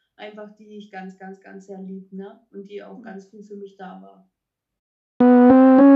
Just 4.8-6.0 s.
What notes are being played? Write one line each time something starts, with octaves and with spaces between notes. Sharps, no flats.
B3
C4
C#4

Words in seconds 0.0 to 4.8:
Einfach die ich ganz, ganz, ganz sehr lieb, ne? Und die auch ganz viel für mich da war.